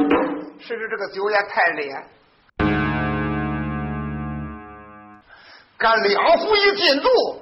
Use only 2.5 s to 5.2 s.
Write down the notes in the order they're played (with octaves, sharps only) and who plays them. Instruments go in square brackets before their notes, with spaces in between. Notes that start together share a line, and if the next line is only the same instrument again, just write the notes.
[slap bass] D2 [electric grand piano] G#2